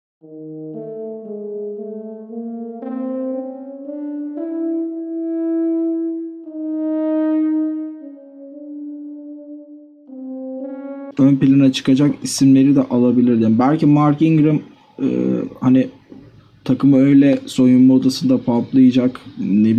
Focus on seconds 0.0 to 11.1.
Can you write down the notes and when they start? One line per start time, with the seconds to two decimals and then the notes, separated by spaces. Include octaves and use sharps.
0.22 D#3
0.74 A3
1.25 G#3
1.78 A3
2.30 A#3
2.82 C4
3.33 C#4
3.85 D4
4.37 E4
4.90 E4
6.45 D#4
8.01 C#4
8.53 D4
10.09 C4
10.60 C#4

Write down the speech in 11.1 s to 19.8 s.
ön plana çıkacak isimleri de alabilirdi. Belki Mark Ingram e, hani takımı öyle soyunma odasında pamplayacak ne